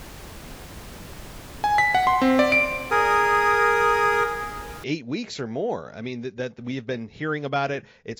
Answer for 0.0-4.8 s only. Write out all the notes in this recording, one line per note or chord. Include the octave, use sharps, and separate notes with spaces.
G#5
B6
F#5
C6
C4
D5
D7
G#4 A#4 D#6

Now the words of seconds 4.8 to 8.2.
eight weeks or more. I mean, that, that we have been hearing about it. It's